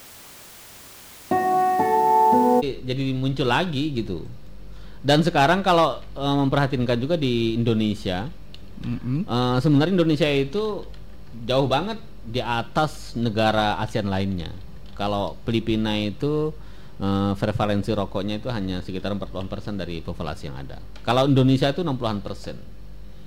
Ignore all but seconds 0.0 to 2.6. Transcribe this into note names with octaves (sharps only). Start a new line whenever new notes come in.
F#4
A4
B3